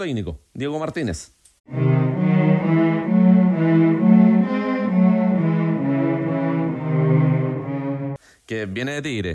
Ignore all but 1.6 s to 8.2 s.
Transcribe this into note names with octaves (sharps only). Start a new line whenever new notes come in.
C3 D#3
D#3 F#3
E3 G#3
F#3 A3
E3 G#3
F#3 A3
G#3 C4
F#3 A3
E3 G#3
C#3 E3
C#3 E3
C3 D#3
C#3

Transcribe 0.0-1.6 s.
técnico, Diego Martínez,